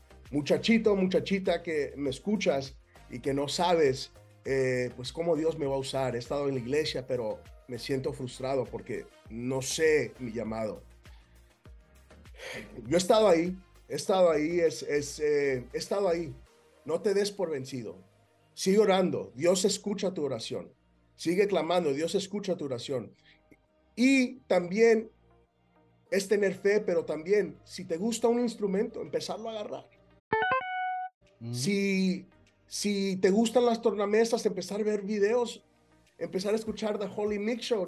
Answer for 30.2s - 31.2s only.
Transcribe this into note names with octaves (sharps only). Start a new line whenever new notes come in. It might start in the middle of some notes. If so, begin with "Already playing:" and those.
A4
F#5
C5
F#5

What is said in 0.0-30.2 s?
Muchachito, muchachita que me escuchas y que no sabes, eh, pues cómo Dios me va a usar. He estado en la iglesia, pero me siento frustrado porque no sé mi llamado. Yo he estado ahí, he estado ahí, eh, he estado ahí. No te des por vencido. Sigue orando. Dios escucha tu oración. Sigue clamando, Dios escucha tu oración. Y también es tener fe, pero también si te gusta un instrumento, empezarlo a agarrar.